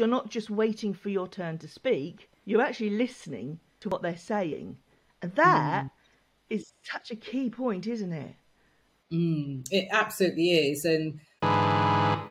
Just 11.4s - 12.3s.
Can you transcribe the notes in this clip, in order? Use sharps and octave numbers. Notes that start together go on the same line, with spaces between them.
G#2 D3 E3 G#4 B4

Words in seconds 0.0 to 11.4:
you're not just waiting for your turn to speak, you're actually listening to what they're saying. And that mm. is such a key point, isn't it? Mm, it absolutely is. And